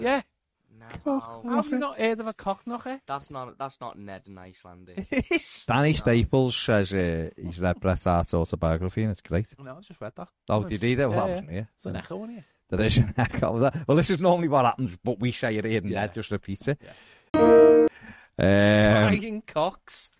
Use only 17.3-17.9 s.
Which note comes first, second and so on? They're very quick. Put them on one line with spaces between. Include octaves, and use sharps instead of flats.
D#4 A#3 E4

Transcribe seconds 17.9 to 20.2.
Um, Brian Cox.